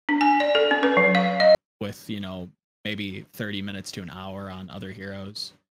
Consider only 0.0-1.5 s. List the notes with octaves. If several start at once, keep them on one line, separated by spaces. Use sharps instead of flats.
D4
G#5
D5
A4
C#4
B4
F#3
F5
D#5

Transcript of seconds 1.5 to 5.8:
with you know maybe 30 minutes to an hour on other heroes?